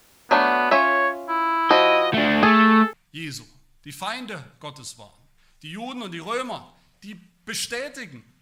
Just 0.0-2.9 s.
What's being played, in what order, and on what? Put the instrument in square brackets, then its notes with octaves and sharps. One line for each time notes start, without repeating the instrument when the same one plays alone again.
[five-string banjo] F#3 A3 D4 [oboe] B3
[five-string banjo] C#4 F4 E5 [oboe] C#5
[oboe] E4
[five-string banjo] F3 F#4 [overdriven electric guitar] D#5
[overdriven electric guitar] A3 D4
[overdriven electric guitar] A3 [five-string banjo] G#4 [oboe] A4